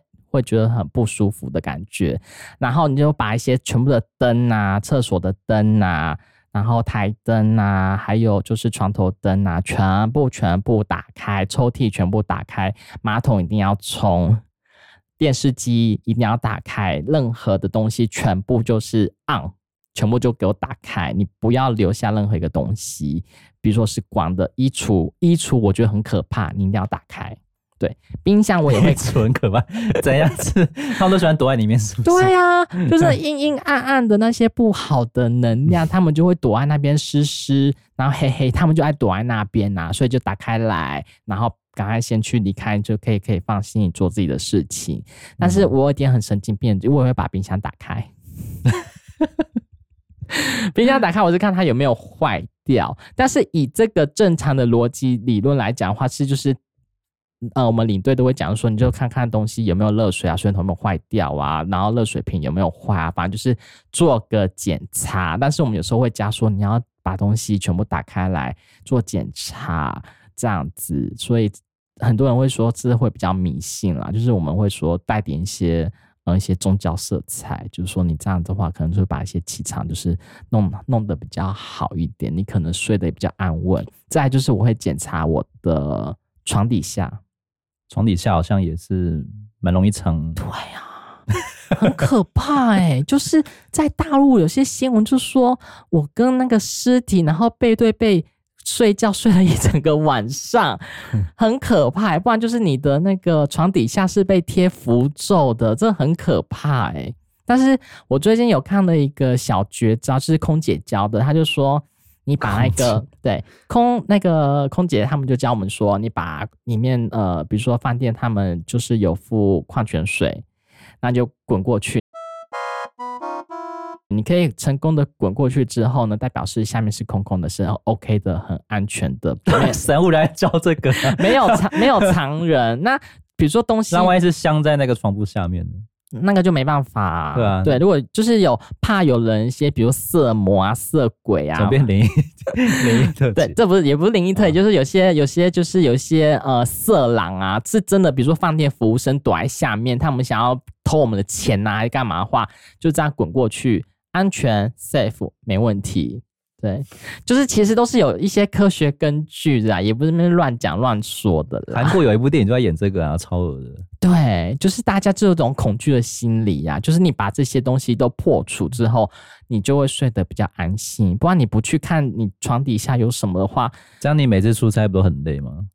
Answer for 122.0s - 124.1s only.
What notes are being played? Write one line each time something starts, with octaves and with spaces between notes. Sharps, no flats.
E5
B4 C#5 D#5 F5 G#5 C6
B3 B5
C#4 D#4 F4
E4 F4